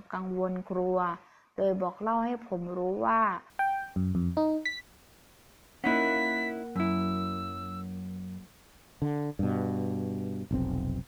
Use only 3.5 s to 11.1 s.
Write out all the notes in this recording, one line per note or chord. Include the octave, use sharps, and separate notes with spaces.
G5
F#2
F2
D#4
B6
A#3 C#4 D#4 E4 F#5 B6
F#2 F#3 E4 E6
D3
G2 B2
F1 B1 C4